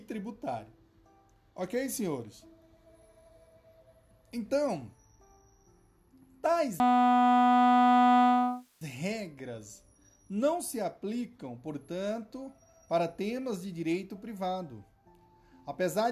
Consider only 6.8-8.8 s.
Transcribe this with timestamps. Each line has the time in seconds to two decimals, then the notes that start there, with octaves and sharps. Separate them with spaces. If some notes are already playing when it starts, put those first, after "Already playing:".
Already playing: B3